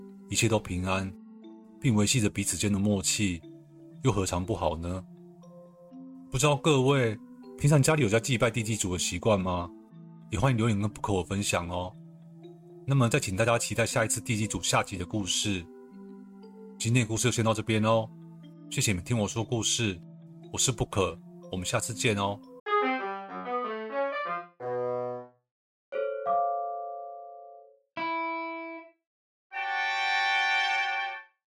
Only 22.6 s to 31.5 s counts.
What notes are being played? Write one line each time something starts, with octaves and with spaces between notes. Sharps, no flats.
G#4
C4
G3
F#2
B3
A3
C#4
D5
F3
B2
A4 C5 C#5
F5 D6
E4
F#4 G4 C#5 F#5 G5 A5